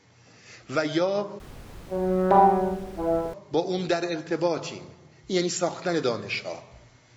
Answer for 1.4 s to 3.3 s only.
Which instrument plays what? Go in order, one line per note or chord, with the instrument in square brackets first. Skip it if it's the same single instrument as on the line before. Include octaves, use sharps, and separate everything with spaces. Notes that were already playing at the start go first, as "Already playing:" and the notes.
[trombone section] F#3
[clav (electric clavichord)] G3
[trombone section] E3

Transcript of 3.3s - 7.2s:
با اون در ارتباطیم. یعنی ساختن دانش ها